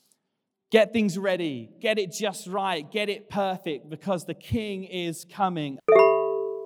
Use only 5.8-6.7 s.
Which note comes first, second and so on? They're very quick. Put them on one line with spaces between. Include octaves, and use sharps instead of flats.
A4 E5 G4 B5